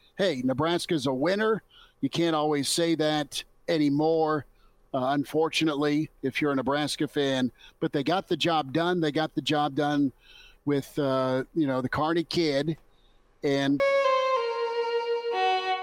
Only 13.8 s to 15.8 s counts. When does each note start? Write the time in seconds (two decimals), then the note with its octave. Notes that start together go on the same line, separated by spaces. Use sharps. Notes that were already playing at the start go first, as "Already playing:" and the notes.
Already playing: C#5
14.04 C5
14.36 A#4
15.33 F#4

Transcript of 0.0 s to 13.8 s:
hey, Nebraska's a winner. You can't always say that anymore, uh, unfortunately, if you're a Nebraska fan. But they got the job done. They got the job done with, uh, you know, the Carney kid. And